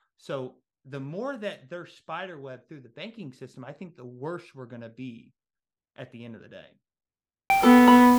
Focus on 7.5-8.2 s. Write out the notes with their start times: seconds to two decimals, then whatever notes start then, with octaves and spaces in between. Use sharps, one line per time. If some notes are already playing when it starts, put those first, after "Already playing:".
Already playing: G5
7.63 B3 A4
7.88 B5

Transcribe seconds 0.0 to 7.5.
So the more that they're spiderweb through the banking system, I think the worse we're going to be at the end of the day.